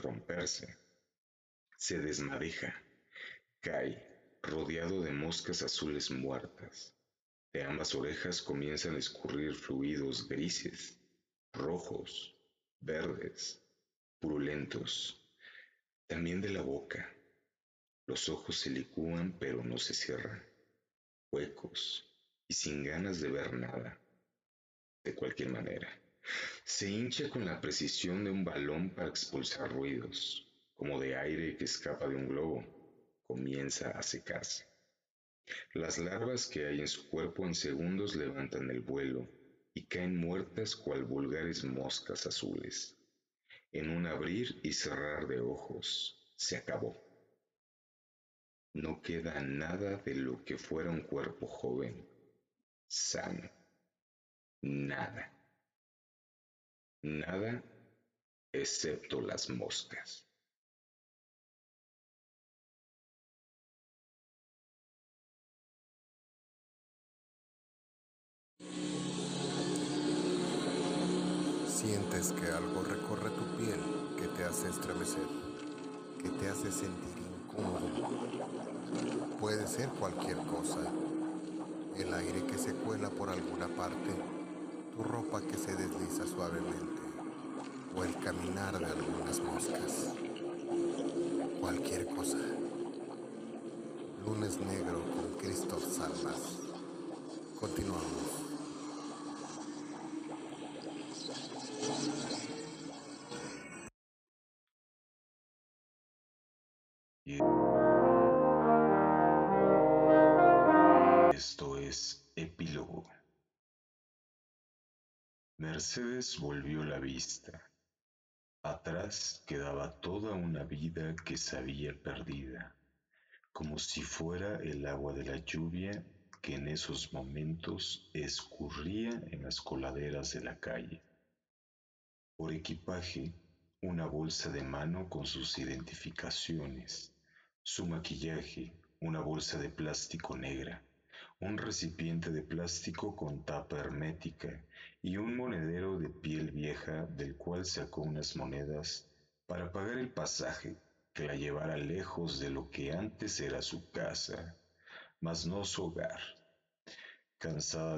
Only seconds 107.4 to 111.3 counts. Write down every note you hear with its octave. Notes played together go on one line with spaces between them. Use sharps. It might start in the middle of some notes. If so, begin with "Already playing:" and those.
Already playing: C2 A#2 F3 D#4
D#4
C4
D#2 D#3
A#3
G3
F3
C2 C3 D#3 G3
D#4
F4
G2 F3 D#4
C4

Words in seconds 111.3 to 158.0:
esto es epílogo. Mercedes volvió la vista. Atrás quedaba toda una vida que sabía perdida, como si fuera el agua de la lluvia que en esos momentos escurría en las coladeras de la calle. Por equipaje, una bolsa de mano con sus identificaciones, su maquillaje, una bolsa de plástico negra, un recipiente de plástico con tapa hermética y un monedero de piel vieja del cual sacó unas monedas para pagar el pasaje que la llevara lejos de lo que antes era su casa, mas no su hogar. Cansada